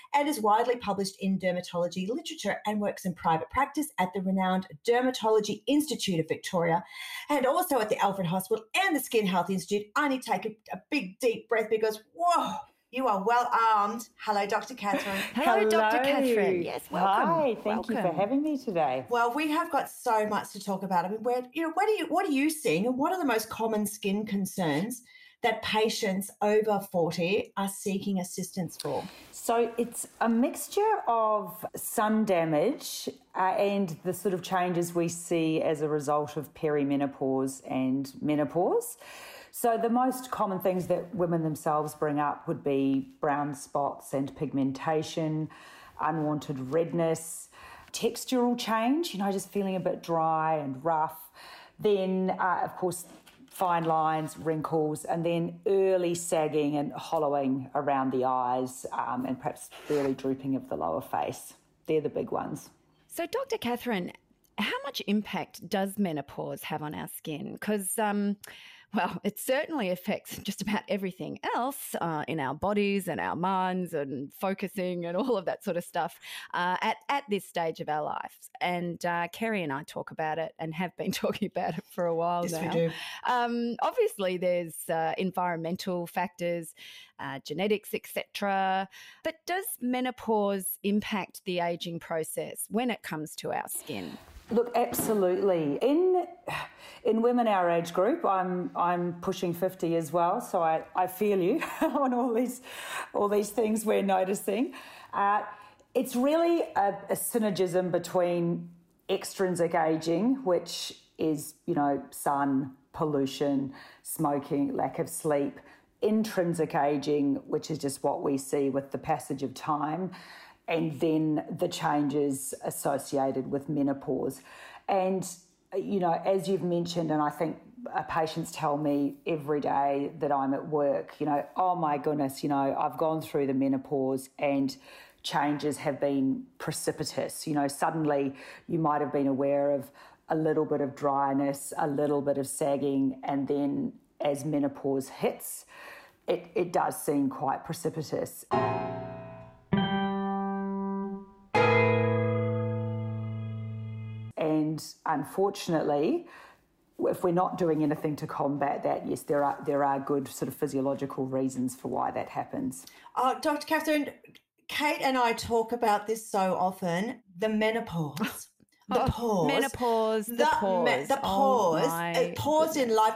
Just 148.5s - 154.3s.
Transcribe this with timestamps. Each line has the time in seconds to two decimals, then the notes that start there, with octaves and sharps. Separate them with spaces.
148.51 A#1 C3 F#4 G#5 A#5 C6
149.73 G3 G5
151.55 A2 G#4 A#4 B4 G#5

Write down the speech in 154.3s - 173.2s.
And unfortunately, if we're not doing anything to combat that, yes, there are there are good sort of physiological reasons for why that happens. Uh, Dr. Katherine, Kate and I talk about this so often. The menopause. the oh, pause, menopause, the, the pause, me- the pause, oh, pause in life.